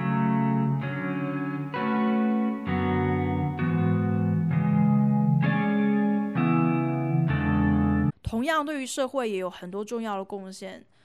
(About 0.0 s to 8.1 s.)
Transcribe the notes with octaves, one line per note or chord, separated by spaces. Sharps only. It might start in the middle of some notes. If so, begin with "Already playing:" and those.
Already playing: C#3 F#3 A3
D3 F#3 C#4
A3 C#4 F#4 B4
F#2 D3 F#3 B3 F#4
G#2 E3 B3 F#4
C#3 E3 G#3
G#3 C#4 G#4 D5
C#3 E3 B3 E4
E2 C#3 G#3 D4 A4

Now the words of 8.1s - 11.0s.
同样对于社会也有很多重要的贡献